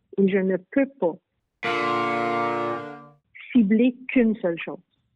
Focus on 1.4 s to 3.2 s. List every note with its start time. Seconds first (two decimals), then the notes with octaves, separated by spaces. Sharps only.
1.64 A#2 D3 A#3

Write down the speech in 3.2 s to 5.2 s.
cibler qu'une seule chose.